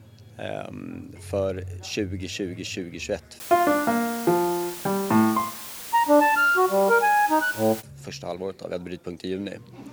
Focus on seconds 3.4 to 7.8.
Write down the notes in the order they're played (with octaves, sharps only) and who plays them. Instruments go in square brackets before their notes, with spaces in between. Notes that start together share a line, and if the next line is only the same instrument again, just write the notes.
[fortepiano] F4
D4
A#3
F3
G3
A2
C6
[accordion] A#5
D4
A5
F6
F#4
G3
A#4
G#5
D#4
F#6
A2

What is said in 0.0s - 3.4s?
eh, för 2020-2021,